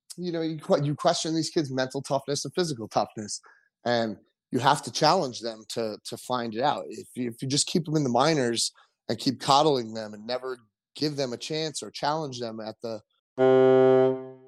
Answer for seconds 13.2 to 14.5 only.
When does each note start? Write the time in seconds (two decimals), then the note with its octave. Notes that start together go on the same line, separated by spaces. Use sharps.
13.39 C3